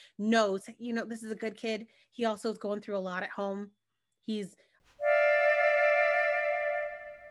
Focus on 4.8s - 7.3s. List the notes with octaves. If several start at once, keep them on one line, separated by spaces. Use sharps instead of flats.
D5 E5 F5